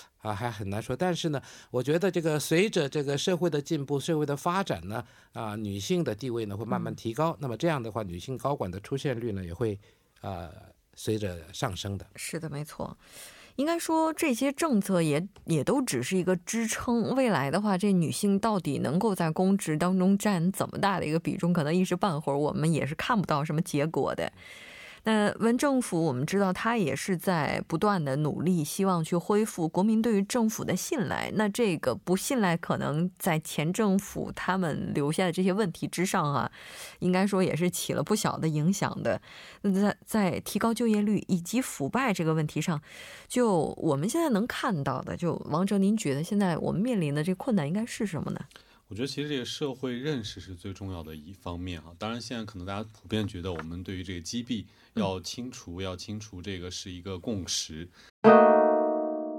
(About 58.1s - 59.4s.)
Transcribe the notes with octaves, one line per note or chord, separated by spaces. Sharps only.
A3 A#3 D#4 F#4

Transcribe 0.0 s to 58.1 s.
啊，还很难说。但是呢，我觉得这个随着这个社会的进步、社会的发展呢，啊，女性的地位呢会慢慢提高。那么这样的话，女性高管的出现率呢也会啊随着上升的。是的，没错。应该说这些政策也也都只是一个支撑。未来的话，这女性到底能够在公职当中占怎么大的一个比重，可能一时半会儿我们也是看不到什么结果的。那文政府，我们知道他也是在不断的努力，希望去恢复国民对于政府的信赖。那这个不信赖，可能在前政府他们留下的这些问题之上啊，应该说也是起了不小的影响的。那在在提高就业率以及腐败这个问题上，就我们现在能看到的，就王哲，您觉得现在我们面临的这困难应该是什么呢？我觉得其实这个社会认识是最重要的一方面哈。当然，现在可能大家普遍觉得我们对于这个击毙要清除，要清除这个是一个共识。